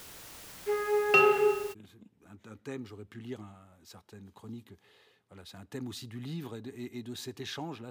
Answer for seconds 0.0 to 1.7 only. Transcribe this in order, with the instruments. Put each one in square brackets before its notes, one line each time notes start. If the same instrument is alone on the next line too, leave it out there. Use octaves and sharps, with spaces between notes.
[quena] G#4
[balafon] G4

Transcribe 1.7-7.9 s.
un, thème, j'aurais pu lire certaines chroniques. Voilà, c'est un thème aussi du livre et de, cet échange là.